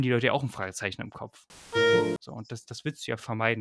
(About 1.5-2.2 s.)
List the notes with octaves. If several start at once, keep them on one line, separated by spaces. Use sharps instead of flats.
A2 A#4
F3 A3 D4 F4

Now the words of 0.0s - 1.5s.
die Leute ja auch ein Fragezeichen im Kopf.